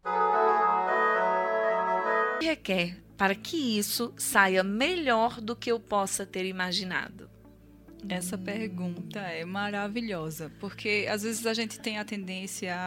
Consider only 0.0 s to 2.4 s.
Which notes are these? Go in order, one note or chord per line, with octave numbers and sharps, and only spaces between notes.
F#3 G#4 B4
A4
G#4 B4
A3 E4 F#4 A4
G#4
F#3 F#4
A3 E4 B4 D#5
F#3 C#5 E5
A3 E4
D#5
F#3 C#5 E5
C#5 E5
A3 E4
B4 D#5
B3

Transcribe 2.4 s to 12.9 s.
requer para que isso saia melhor do que eu possa ter imaginado? Essa pergunta é maravilhosa, porque às vezes a gente tem a tendência